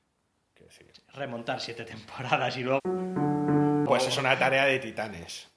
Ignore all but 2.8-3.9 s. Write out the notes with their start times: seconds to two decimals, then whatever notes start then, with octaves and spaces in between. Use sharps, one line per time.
2.85 F#3
3.16 D3
3.48 D3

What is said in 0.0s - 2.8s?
Decir, Remontar siete temporadas y luego.